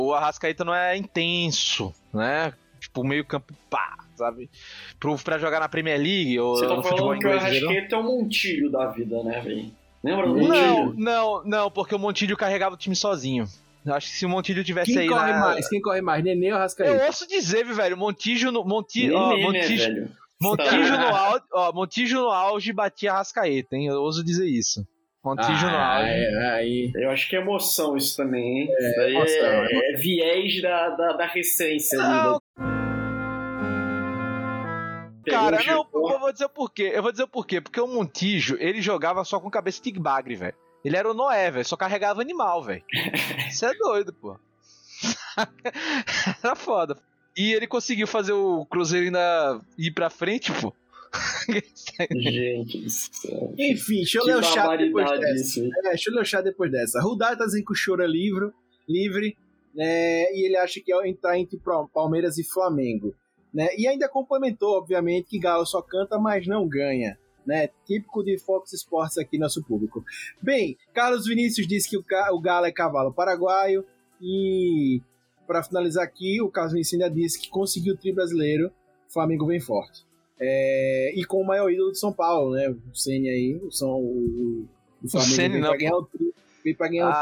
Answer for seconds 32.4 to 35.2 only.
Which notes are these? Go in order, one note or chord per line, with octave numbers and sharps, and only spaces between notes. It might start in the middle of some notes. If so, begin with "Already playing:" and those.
A1 D#3 C4 F4
G2 G#3
A2
E3 E4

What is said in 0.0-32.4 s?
O Arrascaeta não é intenso, né? Tipo, meio campo, pá, sabe? Pro, pra jogar na Premier League ou Você tá no futebol falando que o inglês. entendeu? Arrascaeta é o Montilho da vida, né, velho? Lembra do Não, Montilho? não, não, porque o Montilho carregava o time sozinho. Eu acho que se o Montilho tivesse quem aí corre na... mais? Quem corre mais? Nenê ou Eu Arrascaeta? ouço dizer, velho, Montijo no, Monti, ó, Nenê, né, Montijo, velho? Montijo no auge, ó, Montijo no auge batia Arrascaeta, hein? Eu ouso dizer isso. Montijo no Ah, é, aí. Eu acho que é emoção isso também, hein? isso daí emoção, é, é viés da, da, da recência. ali, Não, né?